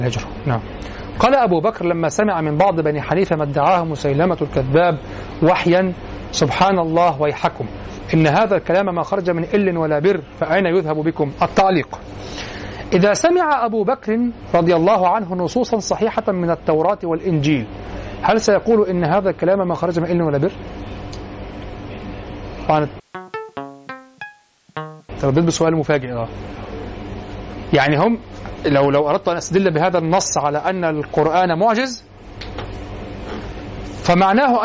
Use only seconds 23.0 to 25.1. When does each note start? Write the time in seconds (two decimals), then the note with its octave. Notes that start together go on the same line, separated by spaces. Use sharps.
23.15 F#3
23.34 A4
23.57 C#3
23.89 C4
24.21 G#5
24.77 D#3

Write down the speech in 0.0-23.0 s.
الهجرة. نعم. قال أبو بكر لما سمع من بعض بني حنيفة ما ادعاه مسيلمة الكذاب وحيا سبحان الله ويحكم. إن هذا الكلام ما خرج من إل ولا بر فأين يذهب بكم؟ التعليق. إذا سمع أبو بكر رضي الله عنه نصوصا صحيحة من التوراة والإنجيل هل سيقول إن هذا الكلام ما خرج من إل ولا بر؟ طبعا